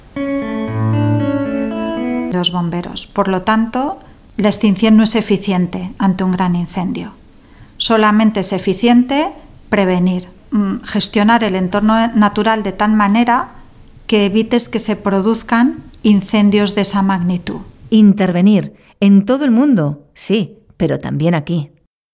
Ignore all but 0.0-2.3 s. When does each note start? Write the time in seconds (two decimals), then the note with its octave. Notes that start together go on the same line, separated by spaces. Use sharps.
0.16 C#4
0.42 A3
0.68 A2
0.93 D4
1.20 C#4
1.45 A3
1.71 E4
1.97 B3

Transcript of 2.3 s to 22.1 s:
de los bomberos. Por lo tanto, la extinción no es eficiente ante un gran incendio. Solamente es eficiente prevenir, mm, gestionar el entorno natural de tal manera que evites que se produzcan incendios de esa magnitud. Intervenir en todo el mundo, sí, pero también aquí.